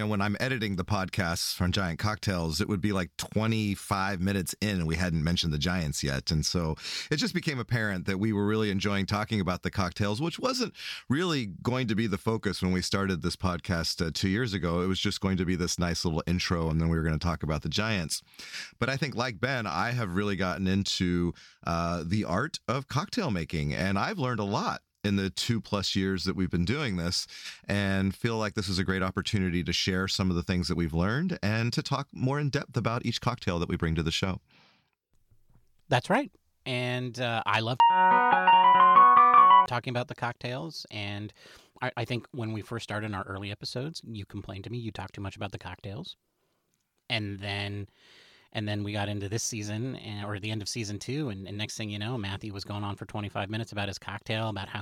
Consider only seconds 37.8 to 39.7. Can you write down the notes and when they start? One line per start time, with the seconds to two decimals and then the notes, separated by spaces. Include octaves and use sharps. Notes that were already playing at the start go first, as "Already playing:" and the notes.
Already playing: A#5
37.90 F#3
38.11 B3
38.32 F#3 G#5
38.47 A#5
38.53 F#3
38.64 B5
38.75 F#3
38.80 C6
38.95 B3 C#6
39.16 B3 D6
39.34 D6
39.38 F#3 C#6
39.50 B5